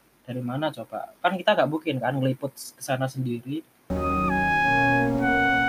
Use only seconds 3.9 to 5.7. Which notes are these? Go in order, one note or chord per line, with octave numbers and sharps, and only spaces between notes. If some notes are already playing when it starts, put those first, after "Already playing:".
Already playing: D#2 D#3 F#3 C#4
D#6
G#5
B2 A#3 C#4
F#5